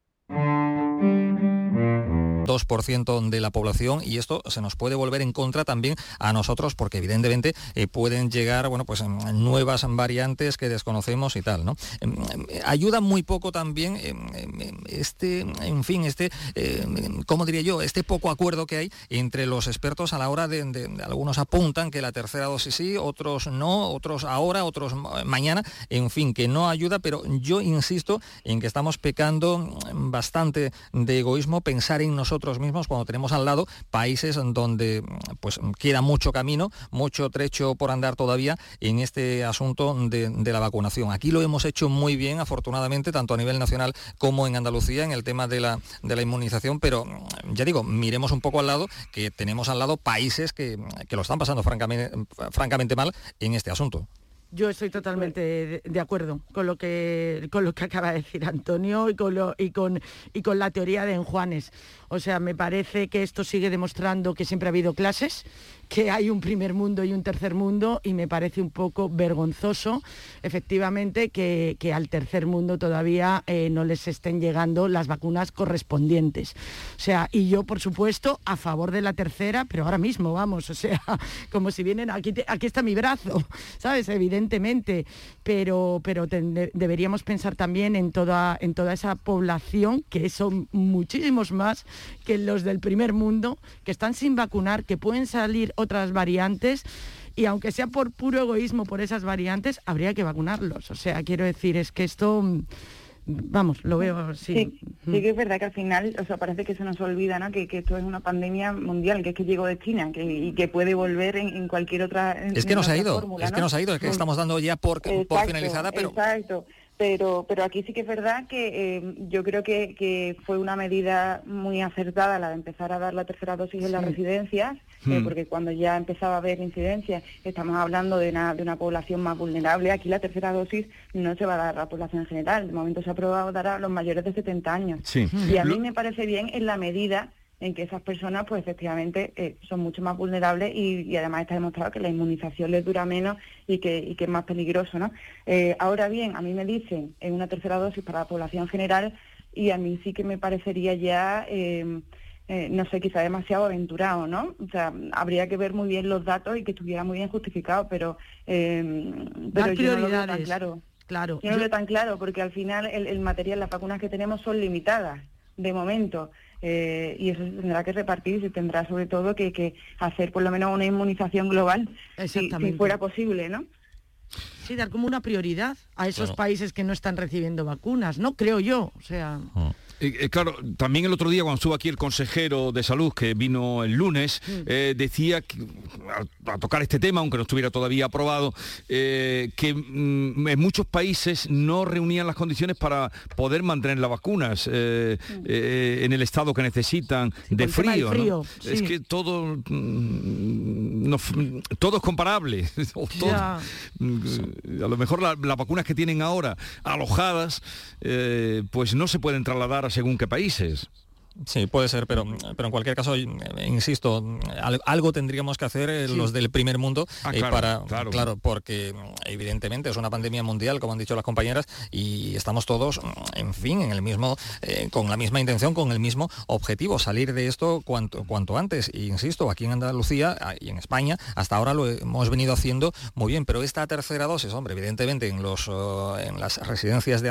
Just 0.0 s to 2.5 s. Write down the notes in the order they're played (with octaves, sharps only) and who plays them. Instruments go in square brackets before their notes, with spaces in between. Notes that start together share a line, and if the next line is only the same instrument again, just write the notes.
[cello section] D3
G3
G3
A#2
E2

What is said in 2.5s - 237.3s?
2% de la población y esto se nos puede volver en contra también a nosotros porque evidentemente pueden llegar bueno, pues, nuevas variantes que desconocemos y tal. ¿no? Em, ayuda muy poco también este, en fin, este, ¿cómo diría yo? Este poco acuerdo que hay entre los expertos a la hora de, algunos apuntan que la tercera dosis sí, otros no, otros ahora, otros mañana, en fin, que no ayuda, pero yo insisto en que estamos pecando bastante de egoísmo pensar en nosotros mismos cuando tenemos al lado países donde pues queda mucho camino, mucho trecho por andar todavía en este asunto de, de la vacunación. Aquí lo hemos hecho muy bien, afortunadamente, tanto a nivel nacional como en Andalucía, en el tema de la, de la inmunización, pero ya digo, miremos un poco al lado que tenemos al lado países que, lo están pasando francamente, francamente mal en este asunto. Yo estoy totalmente de, acuerdo con lo que con lo que acaba de decir Antonio y con y con y con la teoría de Enjuanes. O sea, me parece que esto sigue demostrando que siempre ha habido clases, que hay un primer mundo y un tercer mundo y me parece un poco vergonzoso, efectivamente, que, al tercer mundo todavía eh, no les estén llegando las vacunas correspondientes. O sea, y yo, por supuesto, a favor de la tercera, pero ahora mismo, vamos, o sea, como si vienen, aquí, aquí está mi brazo, ¿sabes? Evidentemente, pero, pero deberíamos pensar también en toda, en toda esa población, que son muchísimos más que los del primer mundo, que están sin vacunar, que pueden salir otras variantes y aunque sea por puro egoísmo por esas variantes, habría que vacunarlos. O sea, quiero decir, es que esto mm, vamos, lo veo así. Sí, que es verdad que al final, o sea, parece que se nos olvida, ¿no? Que, esto es una pandemia mundial, que es que llegó de China que, y que puede volver en, cualquier otra. es que nos ha ido, es que nos ha ido, es que estamos dando ya por, por finalizada, pero. Exacto pero, pero aquí sí que es verdad que eh, yo creo que, fue una medida muy acertada la de empezar a dar la tercera dosis en las residencias, eh, hmm. porque cuando ya empezaba a haber incidencias, estamos hablando de una, de una población más vulnerable. Aquí la tercera dosis no se va a dar a la población en general, de momento se ha aprobado dar a los mayores de 70 años. Y a mí me parece bien en la medida en que esas personas pues efectivamente eh, son mucho más vulnerables y, además está demostrado que la inmunización les dura menos y que, es más peligroso. ¿no? Eh, ahora bien, a mí me dicen en una tercera dosis para la población general y a mí sí que me parecería ya... Em, eh, no sé, quizá demasiado aventurado, ¿no? O sea, habría que ver muy bien los datos y que estuviera muy bien justificado, pero, em, pero yo no lo veo tan claro. Claro. Yo no lo veo tan claro, porque al final el, el material, las vacunas que tenemos son limitadas de momento. Eh, y eso se tendrá que repartir y se tendrá sobre todo que, hacer por lo menos una inmunización global, si, fuera posible, ¿no? Sí, dar como una prioridad a esos países que no están recibiendo vacunas, ¿no? Creo yo, o sea... Mm. Eh, eh, claro, también el otro día cuando estuvo aquí el consejero de salud que vino el lunes, Mm. eh, decía que, a, a tocar este tema, aunque no estuviera todavía aprobado, que mm, en muchos países no reunían las condiciones para poder mantener las vacunas eh, en el estado que necesitan de Mm. frío. Es que todo, mm, no todo es comparable. o todo- Ya. Mm, a lo mejor la- las vacunas que tienen ahora alojadas, pues no se pueden trasladar a según qué países. Sí, puede ser, pero, pero en cualquier caso, insisto, al- algo tendríamos que hacer eh, Sí. los del primer mundo Ah, eh, claro, para, claro. porque evidentemente es una pandemia mundial, como han dicho las compañeras, y estamos todos, en fin, en el mismo, eh, con la misma intención, con el mismo objetivo, salir de esto cuanto, cuanto antes. Y insisto, aquí en Andalucía ah, y en España, hasta ahora lo hemos venido haciendo muy bien, pero esta tercera dosis, hombre, evidentemente en los oh, en las residencias de